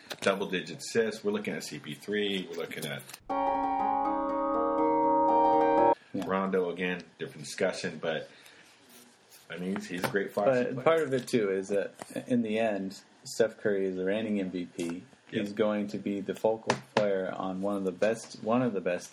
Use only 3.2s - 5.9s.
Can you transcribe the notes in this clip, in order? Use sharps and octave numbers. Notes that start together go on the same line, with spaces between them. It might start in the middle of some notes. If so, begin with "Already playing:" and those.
C#4 G5 A#5
G#5 B5
C#4
G5 A#5
G#3 G#5 B5
D#4
D#4
A#3
D#3
C#4
A#3 G5 A#5
G5 A#5
D#3
G5 A#5
A#2 E5 G#5